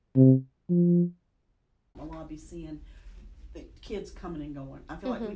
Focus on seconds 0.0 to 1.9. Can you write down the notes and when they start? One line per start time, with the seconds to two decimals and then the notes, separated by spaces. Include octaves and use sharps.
0.16 C3
0.70 F3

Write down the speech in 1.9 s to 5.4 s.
in the lobby seeing the kids coming and going. I feel like we Mhm.